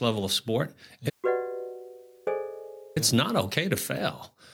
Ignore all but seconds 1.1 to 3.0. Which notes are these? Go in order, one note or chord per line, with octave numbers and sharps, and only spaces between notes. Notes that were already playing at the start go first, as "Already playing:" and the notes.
F#4 G4 B4 D5 D#5 F#5
G#4 A4 C5 D5 D#5 G#5